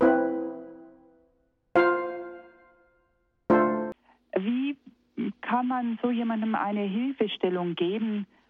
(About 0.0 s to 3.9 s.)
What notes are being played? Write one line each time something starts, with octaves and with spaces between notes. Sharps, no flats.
C4 E4 B4
F4 C5 F5
A3 D4 F4 A4 C5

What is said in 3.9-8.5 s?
Wie kann man so jemandem eine Hilfestellung geben,